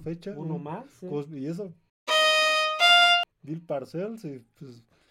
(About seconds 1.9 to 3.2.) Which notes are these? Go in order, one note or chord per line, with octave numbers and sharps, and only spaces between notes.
D#5
F5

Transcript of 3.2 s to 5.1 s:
Bill Parcells, y pues